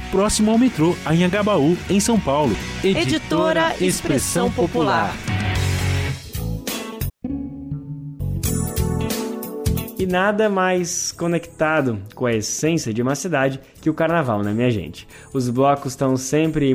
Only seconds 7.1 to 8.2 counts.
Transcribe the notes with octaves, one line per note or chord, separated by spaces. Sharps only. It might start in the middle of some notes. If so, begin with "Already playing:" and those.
B3
D2 C#4
D3